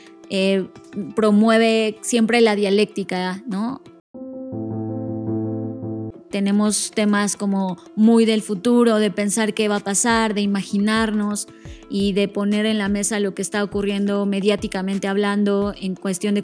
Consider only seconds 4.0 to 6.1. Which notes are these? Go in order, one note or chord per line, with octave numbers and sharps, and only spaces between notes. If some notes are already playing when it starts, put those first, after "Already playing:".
C4
C4
A2
A2
C4
A2
A2
C4
C4
A2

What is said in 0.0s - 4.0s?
eh, promueve siempre la dialéctica, ¿no?